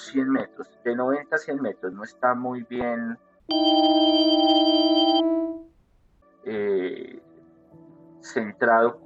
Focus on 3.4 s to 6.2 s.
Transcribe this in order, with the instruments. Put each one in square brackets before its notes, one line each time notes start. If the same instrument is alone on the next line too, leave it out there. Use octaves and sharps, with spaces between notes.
[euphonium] D#4 [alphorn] E4 [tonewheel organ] G5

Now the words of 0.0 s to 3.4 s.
100 metros, de 90 a 100 metros, no está muy bien